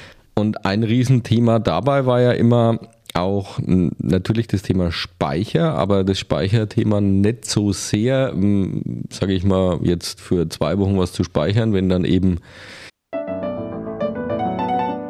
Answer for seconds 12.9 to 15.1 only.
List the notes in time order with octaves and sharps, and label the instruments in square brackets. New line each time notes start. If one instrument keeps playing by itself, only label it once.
[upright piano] D4 E5
F#2 E5
B1 D5
A2
A1
A3
F#1 D5
E2 B4
A2 D5
F#5
F#3
B3 A5
F#5
B3
A5
D4